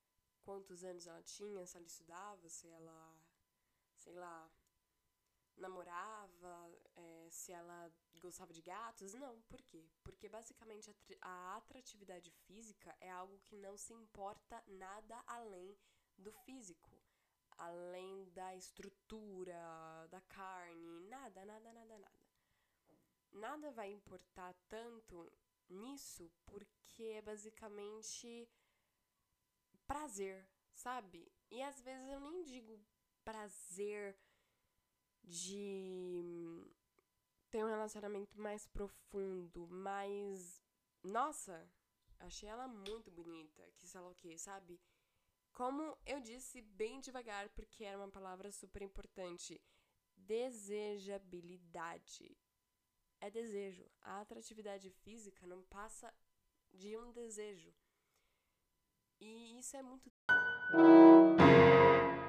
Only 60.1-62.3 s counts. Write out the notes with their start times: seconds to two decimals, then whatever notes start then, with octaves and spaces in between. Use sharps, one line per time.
60.29 F#6
60.72 D#3 F#3 E4
61.38 F#1 F2 C#3 A#4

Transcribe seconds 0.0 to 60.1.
quantos anos ela tinha, se ela estudava, se ela, sei lá, namorava, é, se ela gostava de gatos. Não, por quê? Porque basicamente a atratividade física é algo que não se importa nada além do físico além da estrutura, da carne, nada, nada, nada, nada. Nada vai importar tanto nisso porque é basicamente prazer, sabe? E às vezes eu nem digo prazer de ter um relacionamento mais profundo, mas nossa, achei ela muito bonita, que sei lá o que, sabe? Como eu disse bem devagar, porque era uma palavra super importante, desejabilidade. É desejo. A atratividade física não passa de um desejo. E isso é muito